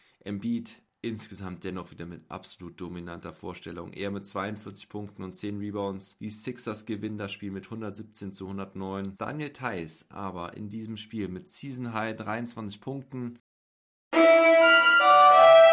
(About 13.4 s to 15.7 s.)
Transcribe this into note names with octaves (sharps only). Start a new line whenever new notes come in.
E4
B5 F6
D5 F#5
E5 G5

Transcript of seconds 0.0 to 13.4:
Embiid insgesamt dennoch wieder mit absolut dominanter Vorstellung. Er mit 42 Punkten und 10 Rebounds. Die Sixers gewinnen das Spiel mit 117 zu 109. Daniel Theiss aber in diesem Spiel mit Season High 23 Punkten.